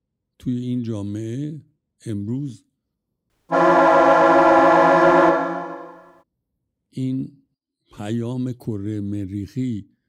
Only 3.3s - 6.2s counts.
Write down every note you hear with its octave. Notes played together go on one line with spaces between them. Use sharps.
E3 F3 C#4 E4 F4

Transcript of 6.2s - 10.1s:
این پیام کره مریخی